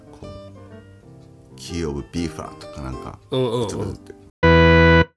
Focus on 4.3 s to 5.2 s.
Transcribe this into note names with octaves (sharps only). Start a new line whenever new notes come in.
E2 B4